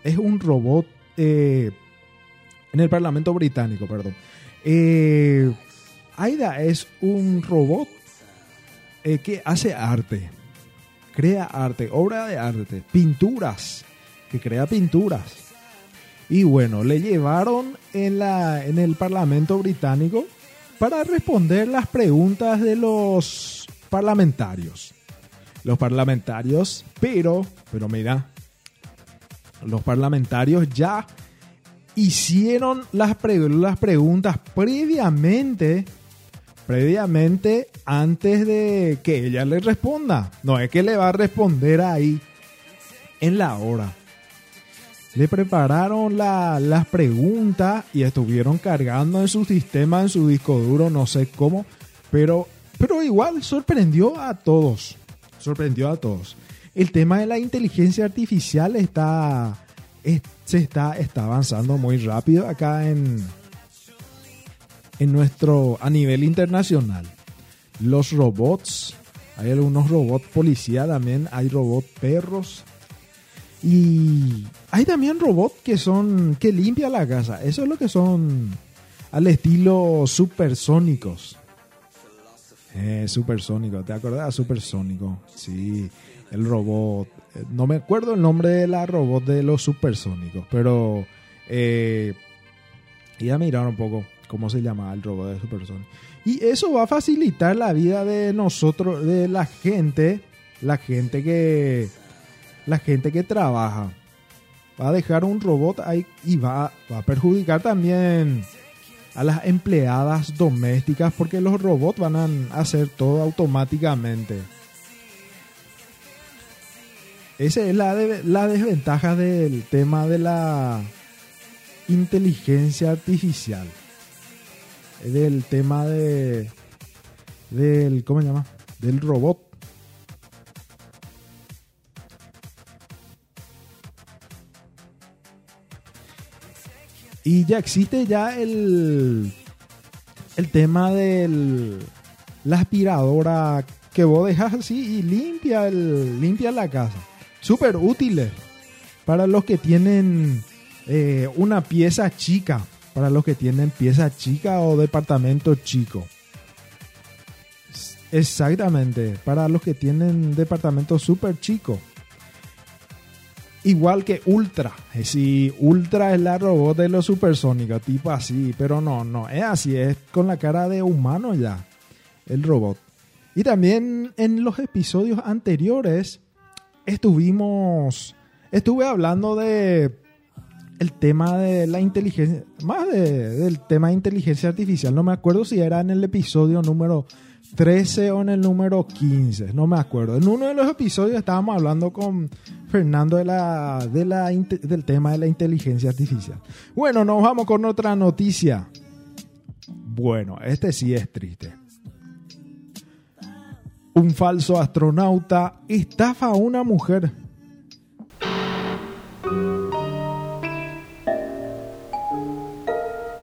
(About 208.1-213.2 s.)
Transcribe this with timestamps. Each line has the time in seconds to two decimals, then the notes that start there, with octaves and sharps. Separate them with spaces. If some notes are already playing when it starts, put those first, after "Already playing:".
208.22 A2 F#3 D#4 F#4 G4 A4
209.24 F#2 E3 F#3 F#4 G4 D#6
209.72 D3 D#5 A#5
210.43 E4 D7 E7
211.07 A#2 C#4 G4 D#5 E5
211.93 G#5
212.11 D3 G#4
212.67 A4 A#4 D#5 F5